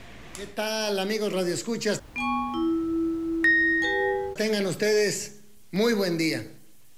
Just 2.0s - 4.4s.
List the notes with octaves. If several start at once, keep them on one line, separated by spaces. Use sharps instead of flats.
B3 G#5 C#6
E4
A#6
G4 B4 G#5